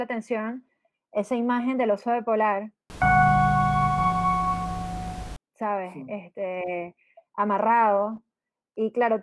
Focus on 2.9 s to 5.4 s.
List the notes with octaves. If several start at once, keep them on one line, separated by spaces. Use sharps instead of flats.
A#1 D3 G3 F#5 C#6
G#1 F3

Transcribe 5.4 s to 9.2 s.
¿sabes? Este, amarrado. Y claro,